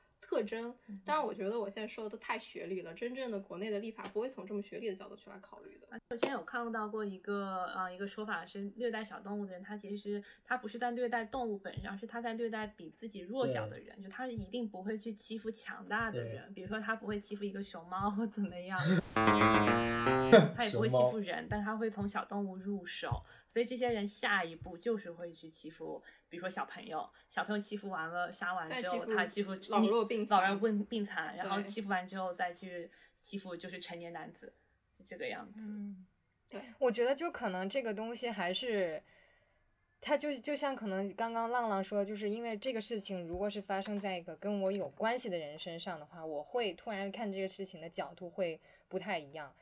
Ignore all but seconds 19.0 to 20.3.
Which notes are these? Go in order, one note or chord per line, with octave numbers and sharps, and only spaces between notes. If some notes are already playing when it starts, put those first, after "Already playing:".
A2
G#2
A2
G#2
A#2
C3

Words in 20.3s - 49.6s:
他也不会欺负人，但他会从小动物入手。所以这些人下一步就是会去欺负，比如说小朋友，小朋友欺负完了杀完之后，再欺负他欺负老弱病残老弱病病残，然后欺负完之后再去欺负就是成年男子，这个样子。嗯，对，我觉得就可能这个东西还是，他就就像可能刚刚浪浪说，就是因为这个事情如果是发生在一个跟我有关系的人身上的话，我会突然看这个事情的角度会不太一样。